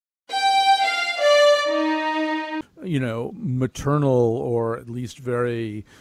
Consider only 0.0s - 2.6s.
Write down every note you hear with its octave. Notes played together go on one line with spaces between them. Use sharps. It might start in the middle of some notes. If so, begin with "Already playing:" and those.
G5
F5
D5
D#4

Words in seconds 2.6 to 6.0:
you know, maternal or at least very,